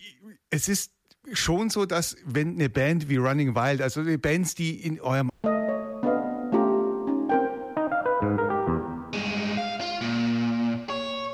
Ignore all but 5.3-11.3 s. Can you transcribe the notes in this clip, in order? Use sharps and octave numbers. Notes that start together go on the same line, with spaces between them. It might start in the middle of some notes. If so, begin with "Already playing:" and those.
A3 D#5
C#5
B3 C4 D4 A4 D#5 F5
A3 C#4 F4 G4 A#5
C#4 D#4
C4 A#4 G5
D#4
F5
B4
G#2
A#4
G4
E2
G2 G#3
F5
F4
A#2
C#5